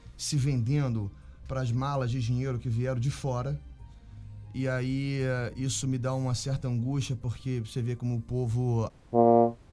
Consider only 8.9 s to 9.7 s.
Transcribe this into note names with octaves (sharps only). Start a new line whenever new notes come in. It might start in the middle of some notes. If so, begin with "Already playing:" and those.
A#2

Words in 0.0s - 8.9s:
se vendendo para as malas de dinheiro que vieram de fora. E aí é, isso me dá uma certa angústia, porque você vê como o povo